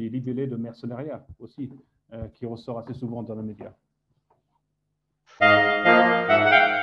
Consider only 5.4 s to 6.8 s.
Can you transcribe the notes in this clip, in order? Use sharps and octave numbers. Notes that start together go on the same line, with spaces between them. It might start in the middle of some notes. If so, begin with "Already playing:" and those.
G#2 D#5 F5
F3 A#3 D#5 F5
G#2 E5 F#5
F#5
F5 G5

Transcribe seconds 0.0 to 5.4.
a les libellés de mercenariat aussi, euh, qui ressort assez souvent dans les médias.